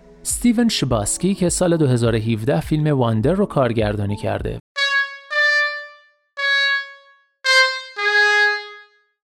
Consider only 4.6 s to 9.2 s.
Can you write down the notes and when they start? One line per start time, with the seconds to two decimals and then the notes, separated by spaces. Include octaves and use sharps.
4.77 C#5
5.31 D5
6.38 C#5
7.45 C5
7.98 G#4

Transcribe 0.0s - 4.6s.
ستیون شباسکی که سال 2017 فیلم واندر رو کارگردانی کرده